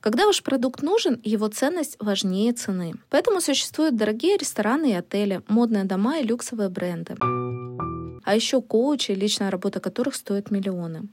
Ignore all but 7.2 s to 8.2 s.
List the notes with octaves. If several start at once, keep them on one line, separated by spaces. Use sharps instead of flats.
B2 D6
B2
E2 D6